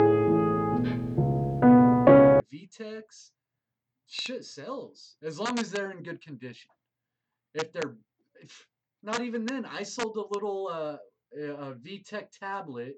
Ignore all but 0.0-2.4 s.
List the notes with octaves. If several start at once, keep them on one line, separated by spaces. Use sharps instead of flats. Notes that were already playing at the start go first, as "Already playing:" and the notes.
Already playing: A2 G#4
A1
B2
C#2
B2 B3
C#2 C#4